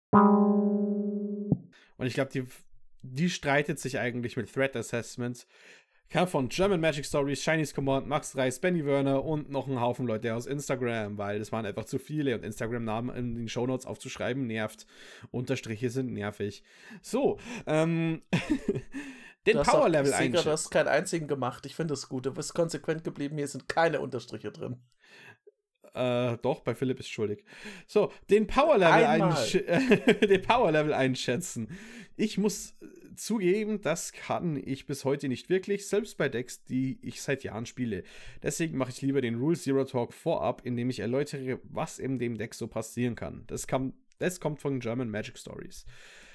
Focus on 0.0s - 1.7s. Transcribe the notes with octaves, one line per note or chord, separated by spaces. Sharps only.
G3 G#3